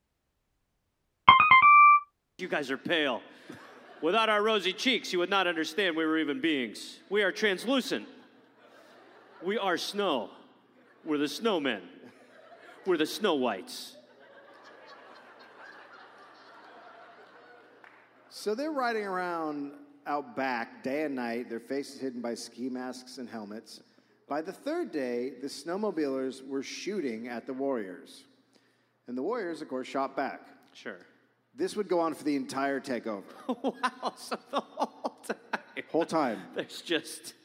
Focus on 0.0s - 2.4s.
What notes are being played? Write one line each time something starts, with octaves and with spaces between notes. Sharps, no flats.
C6
D#6
C6
D6